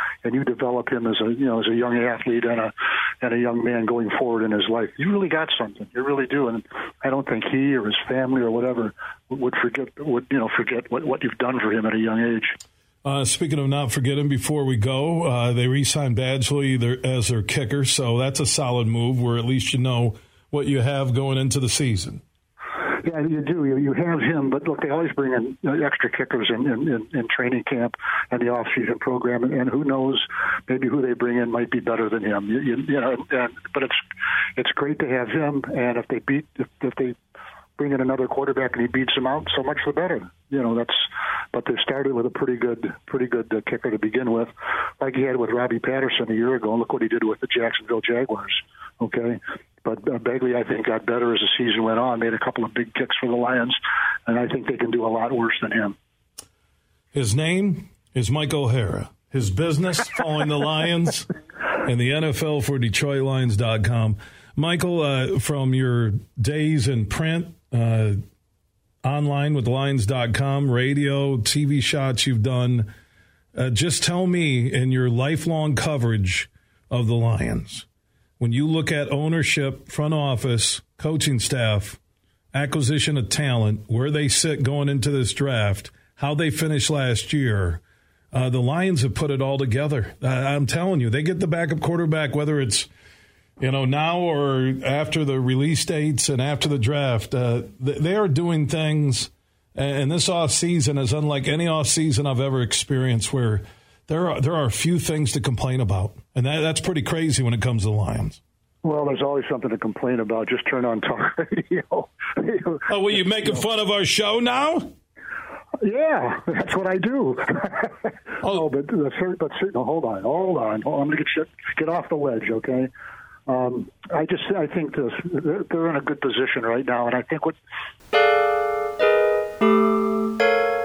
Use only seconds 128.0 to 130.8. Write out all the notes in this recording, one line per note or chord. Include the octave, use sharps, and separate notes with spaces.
G#4 A4 D5 F5 D6 F#6
G#4 A#4 B4 D#5
A3 G4 A4 D6
A4 A#4 C#5 F5 G#6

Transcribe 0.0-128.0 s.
and you develop him as a you know as a young athlete and a and a young man going forward in his life, you really got something. You really do, and I don't think he or his family or whatever would forget would you know forget what what you've done for him at a young age. Uh, speaking of not forgetting, before we go, uh, they re-signed Badgley as their kicker, so that's a solid move. Where at least you know what you have going into the season. Yeah, you do. You, you have him, but look, they always bring in extra kickers in, in, in, in training camp and the off-season program, and, and who knows, maybe who they bring in might be better than him. You, you, you know, and, but it's it's great to have him, and if they beat if, if they bring in another quarterback and he beats them out, so much the better. You know, that's. But they started with a pretty good, pretty good uh, kicker to begin with, like he had with Riley Patterson a year ago. And look what he did with the Jacksonville Jaguars. Okay, but uh, Badgley, I think, got better as the season went on. Made a couple of big kicks for the Lions, and I think they can do a lot worse than him. His name is Mike O'Hara. His business, following the Lions, and the NFL for DetroitLions.com. Michael, uh, from your days in print, uh, online with Lions.com, radio, TV shots you've done, uh, just tell me in your lifelong coverage of the Lions, when you look at ownership, front office, coaching staff, acquisition of talent, where they sit going into this draft, how they finished last year, uh, the Lions have put it all together. Uh, I'm telling you, they get the backup quarterback, whether it's you know now or after the release dates and after the draft. Uh, they are doing things, and this off season is unlike any off season I've ever experienced, where there are there are a few things to complain about, and that, that's pretty crazy when it comes to the Lions. Well, there's always something to complain about. Just turn on talk radio. oh, well, you making fun of our show now? Yeah, that's what I do. oh, but but no, hold on, hold on. I'm going to get get off the ledge, okay? Um, I just I think this they're in a good position right now, and I think what